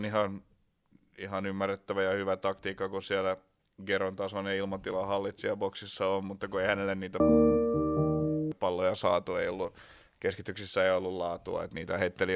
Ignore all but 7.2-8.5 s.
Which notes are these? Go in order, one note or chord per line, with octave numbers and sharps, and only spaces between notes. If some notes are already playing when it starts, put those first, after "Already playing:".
Already playing: D#2 D5 D6
A#3
A#3
D#2
D#3
D#3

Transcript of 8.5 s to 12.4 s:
palloja saatu, ei ollut, keskityksissä ei ollut laatua, että niitä heitteli